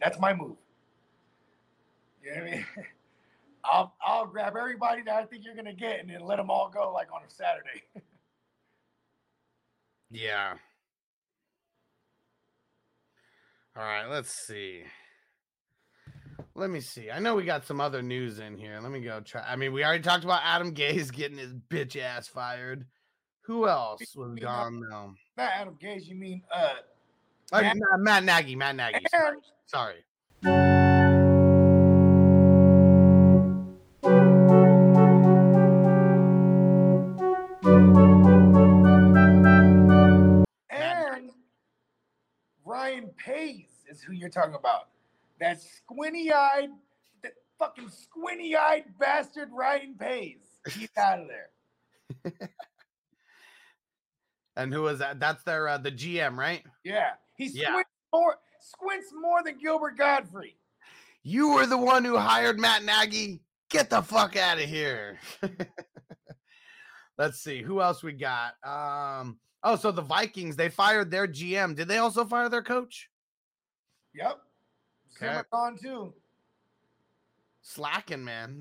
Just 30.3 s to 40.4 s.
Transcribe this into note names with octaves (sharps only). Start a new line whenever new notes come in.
F#2 C#3 F#3 C#4 F#5 A5
C#3 F#3 C#4 G4 B4
F#4 A4
F#4 A4
F#4
G4
G4
F#4
F#2 D3 F#3 B4 D5
A4 C#5
G4 B4
A4 C#5
D5 F#5
E5 G5
E5 G5
D5 F#5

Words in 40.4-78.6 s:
Matt and Ryan Pace is who you're talking about. That squinty-eyed, that fucking squinty-eyed bastard Ryan Pace. He's out of there. And who was that? That's their uh, the GM, right? Yeah. He Yeah. squints more squints more than Gilbert Godfrey. You were the one who hired Matt Nagy. Get the fuck out of here. Let's see who else we got. Um, oh, so the Vikings they fired their GM. Did they also fire their coach? Yep. Okay. Too. Slacking, man.